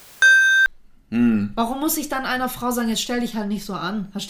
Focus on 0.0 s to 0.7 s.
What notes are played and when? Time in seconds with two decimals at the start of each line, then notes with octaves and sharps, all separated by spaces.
0.22 G6